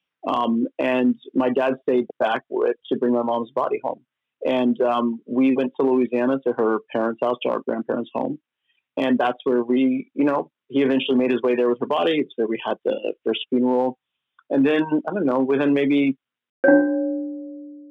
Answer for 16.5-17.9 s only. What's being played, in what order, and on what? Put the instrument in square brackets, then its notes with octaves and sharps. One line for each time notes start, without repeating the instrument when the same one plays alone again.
[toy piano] D4 C#5